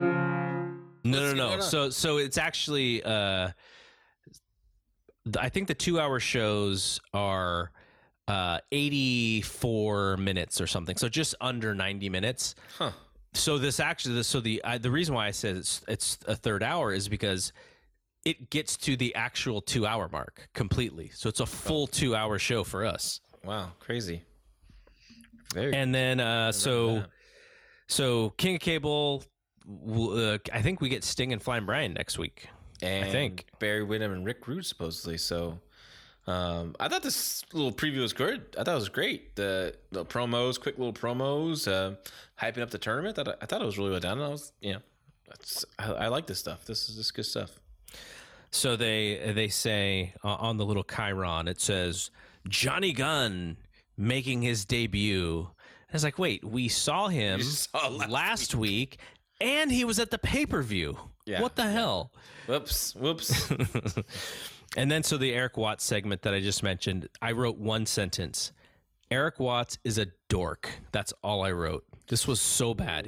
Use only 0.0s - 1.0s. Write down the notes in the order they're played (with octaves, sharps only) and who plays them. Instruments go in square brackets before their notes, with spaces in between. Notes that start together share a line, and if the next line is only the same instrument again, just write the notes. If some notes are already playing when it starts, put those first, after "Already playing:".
Already playing: [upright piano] C#3 F3